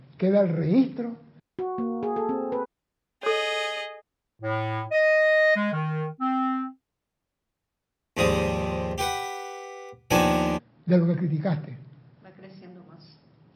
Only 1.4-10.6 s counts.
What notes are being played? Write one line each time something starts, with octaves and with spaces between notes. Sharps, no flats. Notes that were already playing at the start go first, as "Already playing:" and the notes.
F#4
A#3
G#4
A4
C4
B4
G#4 A4 C#5 D#5
A2
D#5
G#3
D#3
C4
D#2 G#2 F3 G3 D#6
G4 B4 F#5
D#2 D#3 F3 B3 D4 G#5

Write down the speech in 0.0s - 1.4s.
queda el registro